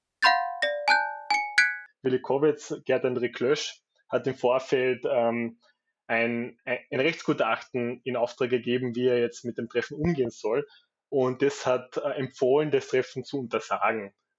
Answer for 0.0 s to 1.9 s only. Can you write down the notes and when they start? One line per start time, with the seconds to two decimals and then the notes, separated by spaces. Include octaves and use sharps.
0.23 F5 F#5 B5 C6 G6 A6
0.62 D5 A#6
0.88 G#5 A5 F#6 G6
1.30 G#5 C#7
1.58 F#6 G#6 B6 C#7 D7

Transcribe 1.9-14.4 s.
Willi Kowitz, Gerd André Klösch, hat im Vorfeld ähm, ein, ein Rechtsgutachten in Auftrag gegeben, wie er jetzt mit dem Treffen umgehen soll. Und das hat äh, empfohlen, das Treffen zu untersagen.